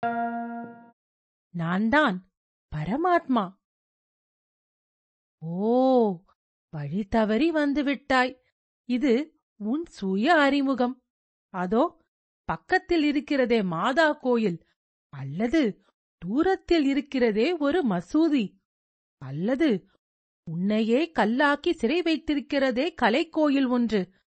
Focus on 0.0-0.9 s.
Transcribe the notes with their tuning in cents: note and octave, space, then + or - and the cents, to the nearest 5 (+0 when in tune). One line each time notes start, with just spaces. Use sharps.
A#3 +10 F5 +0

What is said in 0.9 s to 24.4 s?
நான்தான் பரமாத்மா. ஓ வழி தவறி வந்துவிட்டாய். இது உன் சுய அறிமுகம். அதோ பக்கத்தில் இருக்கிறதே மாதா கோயில். அல்லது தூரத்தில் இருக்கிறதே ஒரு மசூதி. அல்லது உன்னையே கல்லாக்கி சிறை வைத்திருக்கிறதே கலைக்கோயில் ஒன்று.